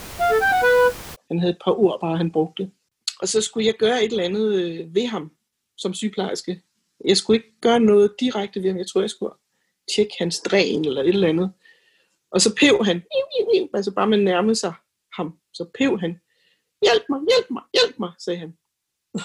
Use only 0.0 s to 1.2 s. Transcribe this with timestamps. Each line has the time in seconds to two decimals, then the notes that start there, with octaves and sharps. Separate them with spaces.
0.20 F5
0.31 A4
0.41 G5
0.52 F#5
0.63 B4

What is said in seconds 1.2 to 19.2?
Han havde et par ord bare, han brugte. og så skulle jeg gøre et eller andet øh, ved ham som sygeplejerske. Jeg skulle ikke gøre noget direkte ved ham. Jeg tror, jeg skulle tjekke hans dræn eller et eller andet. Og så pev han, altså bare man nærmede sig ham, så pev han, hjælp mig, hjælp mig, hjælp mig, sagde han.